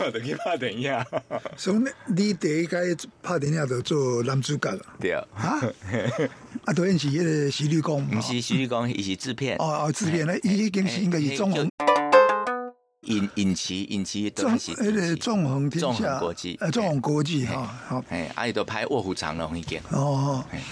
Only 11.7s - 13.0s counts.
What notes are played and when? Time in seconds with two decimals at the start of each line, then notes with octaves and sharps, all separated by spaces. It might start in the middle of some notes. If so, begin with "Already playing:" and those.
11.80 D3
11.87 B4 D5
11.96 D3
12.12 G#3 A4 C5
12.29 G#3
12.47 B3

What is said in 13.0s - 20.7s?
引引旗引旗，纵迄个纵横天下。国际，呃，纵横国际哈，好，哎，啊，伊都拍卧虎藏龙一件，哦，